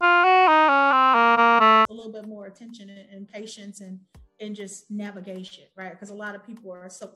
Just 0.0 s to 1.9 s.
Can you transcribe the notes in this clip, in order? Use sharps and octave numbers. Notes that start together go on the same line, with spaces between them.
F4
F#4
D#4
C#4
C4
A#3
A#3
A3